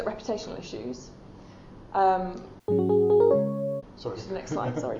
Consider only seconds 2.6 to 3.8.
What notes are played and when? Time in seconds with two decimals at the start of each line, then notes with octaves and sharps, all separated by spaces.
2.68 G#2 F#3 C#4 G#4
2.79 F#4
2.89 G#4
3.10 G#4
3.20 A#4
3.31 C#3 G#3 C#4 C#5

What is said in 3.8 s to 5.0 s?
sorry. The next slide, sorry,